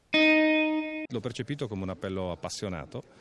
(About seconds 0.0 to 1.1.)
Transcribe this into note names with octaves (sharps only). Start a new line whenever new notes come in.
D#4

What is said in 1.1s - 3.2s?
L'ho percepito come un appello appassionato,